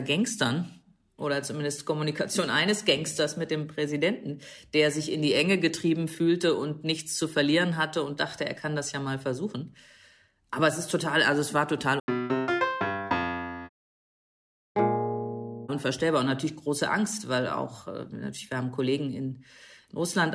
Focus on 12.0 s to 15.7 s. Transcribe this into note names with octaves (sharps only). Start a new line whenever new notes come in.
B2
C3
F4
C5
G2
F2
A#2 G#3